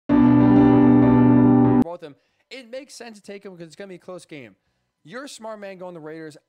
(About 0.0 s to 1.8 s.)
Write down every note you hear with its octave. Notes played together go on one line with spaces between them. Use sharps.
B2 D4
G3
D4
B2
B2 D4
G3
B2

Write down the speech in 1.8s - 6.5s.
both of them. It makes sense to take him because it's going to be a close game. You're a smart man going the Raiders.